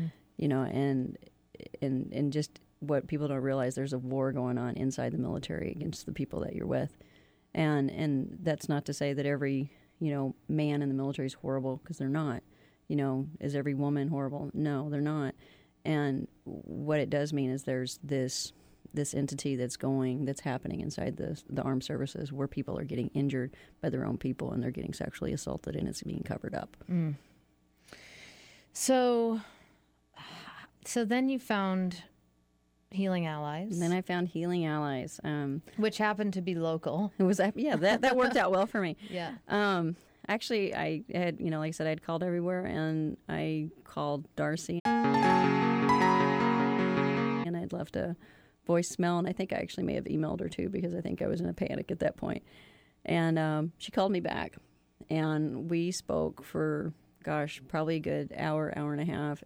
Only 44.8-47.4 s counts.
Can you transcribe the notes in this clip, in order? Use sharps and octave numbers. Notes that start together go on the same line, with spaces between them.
A#3 G#5
C#3
A5
F#3 G#5
A5
C#3
A#3
C#3
B5
F#3 A#5
C#3
A#3
C#3
F#3
C#3
A#3